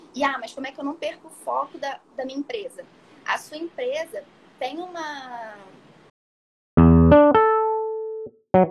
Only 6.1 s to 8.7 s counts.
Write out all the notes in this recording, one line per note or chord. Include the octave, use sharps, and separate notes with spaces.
E2
D4
A4
F#3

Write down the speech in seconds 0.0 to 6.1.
E, ah, mas como é que eu não perco o foco da, da minha empresa? A sua empresa tem uma